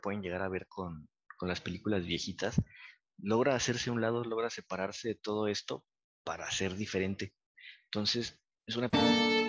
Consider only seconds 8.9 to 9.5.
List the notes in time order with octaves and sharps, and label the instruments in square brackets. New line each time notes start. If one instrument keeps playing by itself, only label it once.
[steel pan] A#3 D4 [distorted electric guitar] A4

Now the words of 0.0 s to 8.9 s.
pueden llegar a ver con, con las películas viejitas, logra hacerse un lado, logra separarse de todo esto para ser diferente. Entonces, es una